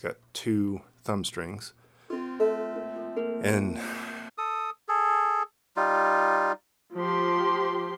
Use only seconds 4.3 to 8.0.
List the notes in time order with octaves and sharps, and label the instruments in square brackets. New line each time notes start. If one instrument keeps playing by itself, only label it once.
[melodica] A4 D#6
G#4 A4
G3 D#4 F4
[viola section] F3 G4 C6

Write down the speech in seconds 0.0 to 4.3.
got two thumb strings. And